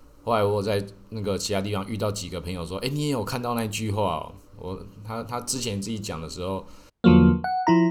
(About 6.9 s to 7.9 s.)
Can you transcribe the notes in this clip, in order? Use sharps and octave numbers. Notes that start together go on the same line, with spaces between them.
E2 D3 F3 F#3 A#3
F#5
F3 E4 A#5